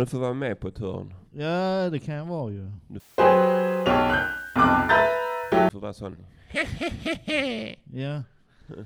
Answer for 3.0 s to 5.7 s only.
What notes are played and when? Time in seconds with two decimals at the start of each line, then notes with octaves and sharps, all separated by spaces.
3.18 F#3 G4 G#4 B4 C5
3.86 B1 G4 C#5 F7
4.10 F#6 G6
4.56 B1 F2 C3 D6 F#6
4.89 B4 E5 A#5 G6 A6
5.52 F#3 A3 E4 G4